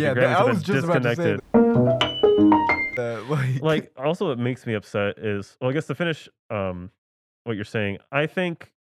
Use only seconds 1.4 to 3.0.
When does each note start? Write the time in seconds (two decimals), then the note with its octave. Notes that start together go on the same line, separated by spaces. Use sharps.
1.54 A#3
1.75 B2
1.87 E5
2.01 F#7
2.23 G#4
2.38 G#2
2.52 A#5
2.69 C7